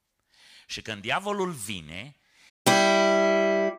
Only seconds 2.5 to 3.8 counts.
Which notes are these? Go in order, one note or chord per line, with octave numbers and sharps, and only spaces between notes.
G3 E4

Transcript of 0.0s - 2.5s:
Și când diavolul vine,